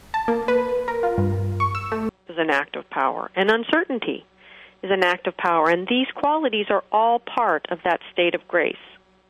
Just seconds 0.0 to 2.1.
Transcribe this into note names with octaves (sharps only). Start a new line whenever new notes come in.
A5
A#3
B4
A#4
F4
G2
C#6
E6
A3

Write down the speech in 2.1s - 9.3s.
is an act of power, and uncertainty is an act of power. And these qualities are all part of that state of grace,